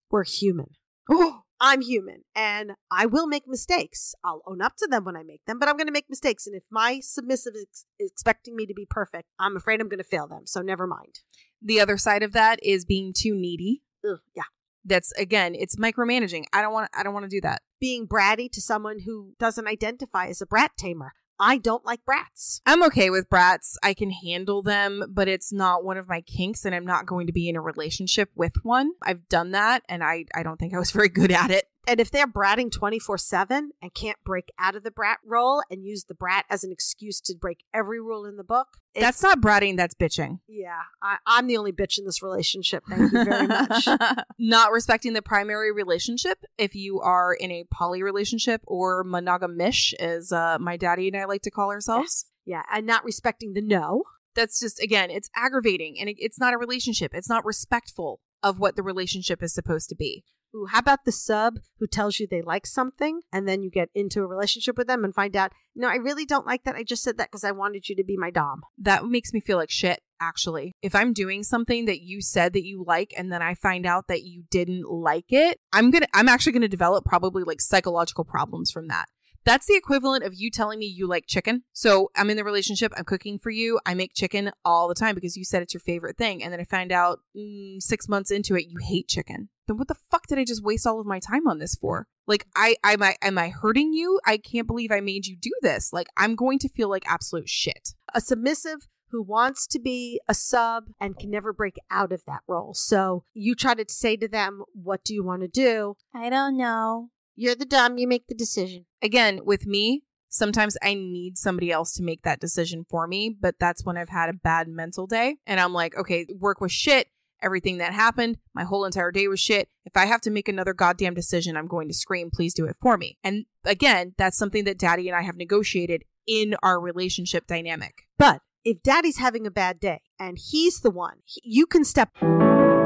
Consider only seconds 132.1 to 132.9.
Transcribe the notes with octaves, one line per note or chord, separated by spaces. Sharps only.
E3 G3
A3 C#4
C#4 E4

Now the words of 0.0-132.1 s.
We're human. Oh, I'm human and I will make mistakes. I'll own up to them when I make them, but I'm going to make mistakes. And if my submissive is is expecting me to be perfect, I'm afraid I'm going to fail them. So never mind. The other side of that is being too needy. Ugh, yeah. That's again, it's micromanaging. I don't want I don't want to do that. Being bratty to someone who doesn't identify as a brat tamer. I don't like brats. I'm okay with brats. I can handle them, but it's not one of my kinks and I'm not going to be in a relationship with one. I've done that and I I don't think I was very good at it. And if they're bratting 24 7 and can't break out of the brat role and use the brat as an excuse to break every rule in the book, That's not bratting, that's bitching. yeah, I, I'm the only bitch in this relationship. Thank you very much. not respecting the primary relationship if you are in a poly relationship or monogamish as uh, my daddy and I like to call ourselves. yeah, and not respecting the no. That's just again, it's aggravating and it, it's not a relationship. It's not respectful of what the relationship is supposed to be. How about the sub who tells you they like something and then you get into a relationship with them and find out, no, I really don't like that. I just said that because I wanted you to be my Dom. That makes me feel like shit actually. If I'm doing something that you said that you like and then I find out that you didn't like it, I'm going to I'm actually going to develop probably like psychological problems from that. That's the equivalent of you telling me you like chicken. So I'm in the relationship, I'm cooking for you, I make chicken all the time because you said it's your favorite thing. And then I find out mm, six months into it, you hate chicken. Then what the fuck did I just waste all of my time on this for? Like, I, I, am I, am I hurting you? I can't believe I made you do this. Like, I'm going to feel like absolute shit. A submissive who wants to be a sub and can never break out of that role. So you try to say to them, what do you want to do? I don't know. You're the Dom. you make the decision. Again, with me, sometimes I need somebody else to make that decision for me, but that's when I've had a bad mental day and I'm like, okay, work was shit. Everything that happened, my whole entire day was shit. If I have to make another goddamn decision, I'm going to scream, please do it for me. And again, that's something that daddy and I have negotiated in our relationship dynamic. But if daddy's having a bad day and he's the one, he- you can step